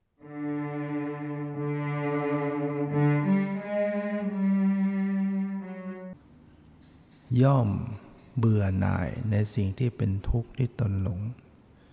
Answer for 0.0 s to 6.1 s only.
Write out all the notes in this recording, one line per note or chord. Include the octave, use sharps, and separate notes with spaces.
D3
D3
D3
G3
G#3
G3
F#3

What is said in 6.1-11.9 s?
ย่อมเบื่อหน่ายในสิ่งที่เป็นทุกข์ที่ตนหลง